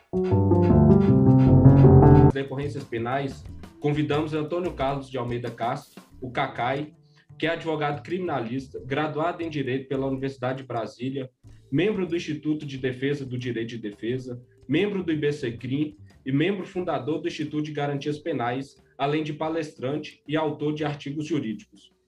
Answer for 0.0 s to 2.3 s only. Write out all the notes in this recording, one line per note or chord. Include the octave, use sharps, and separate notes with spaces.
F#3
G2
F3
D2
G3
C3
C3
F#1
C#3
F1
D3